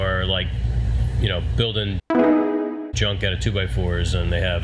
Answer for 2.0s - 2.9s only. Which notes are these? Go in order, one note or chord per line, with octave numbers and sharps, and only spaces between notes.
B3 D#4 E4 G#4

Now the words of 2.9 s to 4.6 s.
junk out of two by fours and they have